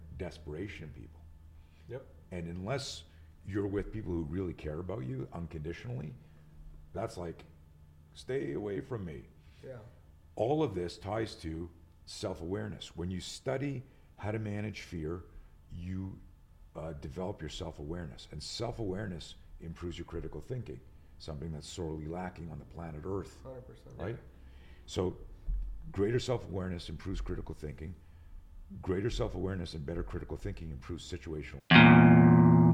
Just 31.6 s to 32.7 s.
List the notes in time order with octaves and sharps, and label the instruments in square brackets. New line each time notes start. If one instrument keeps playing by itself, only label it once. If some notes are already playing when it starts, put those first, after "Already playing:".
[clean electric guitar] E2 A#2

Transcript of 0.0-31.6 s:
desperation in people. Yep. And unless you're with people who really care about you unconditionally, that's like, stay away from me. Yeah. All of this ties to self awareness. When you study how to manage fear, you uh, develop your self awareness. And self awareness improves your critical thinking, something that's sorely lacking on the planet Earth Hundred percent. right? So, greater self awareness improves critical thinking. Greater self awareness and better critical thinking improves situational